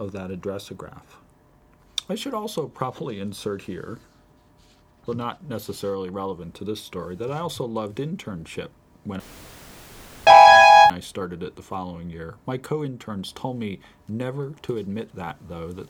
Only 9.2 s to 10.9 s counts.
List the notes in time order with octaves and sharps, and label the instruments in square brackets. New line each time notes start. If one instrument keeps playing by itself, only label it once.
[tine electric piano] E5 G5 B5 [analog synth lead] G#5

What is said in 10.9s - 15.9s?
I started it the following year. My co interns told me never to admit that, though, that